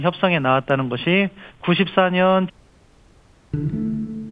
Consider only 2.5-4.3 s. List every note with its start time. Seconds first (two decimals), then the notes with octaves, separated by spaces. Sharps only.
3.53 D3
3.63 E3
3.73 A3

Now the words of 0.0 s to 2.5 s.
협상에 나왔다는 것이 94년